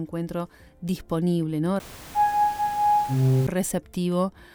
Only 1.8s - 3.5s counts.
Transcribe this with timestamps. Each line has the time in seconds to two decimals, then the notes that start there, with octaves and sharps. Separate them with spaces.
2.15 G#5
2.58 G#5
3.08 C3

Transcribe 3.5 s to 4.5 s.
Receptivo